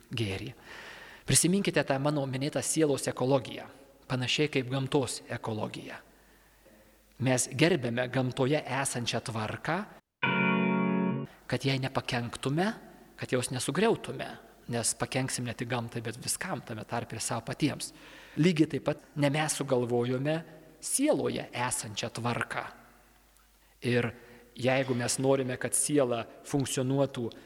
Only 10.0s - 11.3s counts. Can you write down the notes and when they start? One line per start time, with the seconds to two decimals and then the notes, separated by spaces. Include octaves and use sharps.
10.23 C#3 F#3 A3 A#4 B4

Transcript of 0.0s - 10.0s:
gėrį. Prisiminkite tą mano minėtą sielos ekologiją, panašiai kaip gamtos ekologija. Mes gerbėme gamtoje esančią tvarką,